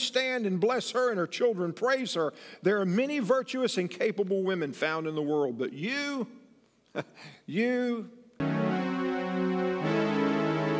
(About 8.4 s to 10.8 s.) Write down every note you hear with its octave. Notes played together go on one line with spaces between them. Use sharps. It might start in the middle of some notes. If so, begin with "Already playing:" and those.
Already playing: D#3 F#3 A3 C#4
F#3 C4 F#4
D#3 G#3 C#4 E4 A4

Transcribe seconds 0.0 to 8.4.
stand and bless her, and her children praise her. There are many virtuous and capable women found in the world, but you, you